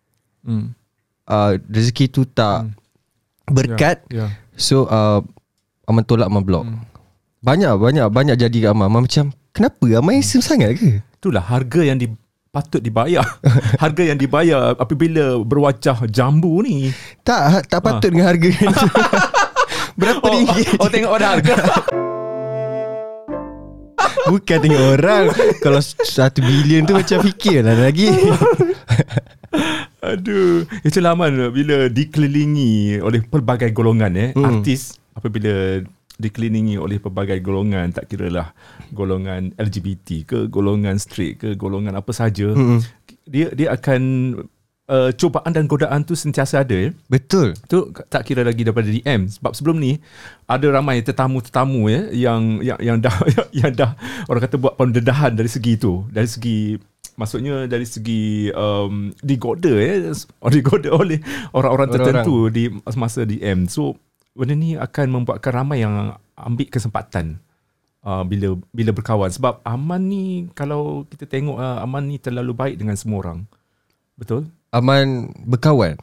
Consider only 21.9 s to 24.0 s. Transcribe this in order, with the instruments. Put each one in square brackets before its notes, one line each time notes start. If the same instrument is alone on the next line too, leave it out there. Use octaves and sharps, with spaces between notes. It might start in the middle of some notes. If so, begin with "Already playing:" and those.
[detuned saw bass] C3 [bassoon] A3 [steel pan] F4 C#5
[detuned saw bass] G1 [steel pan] D4 E4 C5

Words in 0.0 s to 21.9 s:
Hmm. uh, Rezeki tu tak Berkat. Ya, ya. So uh, Aman tolak Aman block. Banyak banyak banyak jadi kat Aman. Aman macam Kenapa Aman handsome sangat ke? Itulah harga yang di, patut dibayar. Harga yang dibayar apabila berwajah jambu ni. Tak tak patut dengan harga. Berapa Oh, ringgit? oh, oh tengok ada harga.